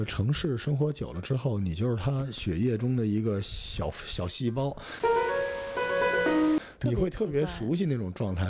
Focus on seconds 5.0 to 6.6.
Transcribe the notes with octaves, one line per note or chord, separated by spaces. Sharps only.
A#4
B4
C#5
B4
C#5
B4
B4
D#4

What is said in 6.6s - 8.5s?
你会特别熟悉那种状态。